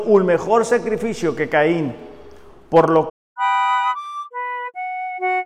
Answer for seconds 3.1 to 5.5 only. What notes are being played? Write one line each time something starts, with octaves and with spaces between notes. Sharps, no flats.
G5 B5 D#6 F#6
D6
B4
F#5
F#4 F#5